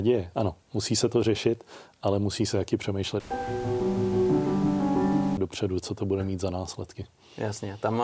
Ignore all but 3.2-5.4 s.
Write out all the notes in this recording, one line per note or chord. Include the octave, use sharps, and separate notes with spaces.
B3 G5
B2
B2
G3
B2
B2
D3
G3
D3
C#4
G3
D3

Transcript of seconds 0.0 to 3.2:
děje. Ano, musí se to řešit, ale musí se taky přemýšlet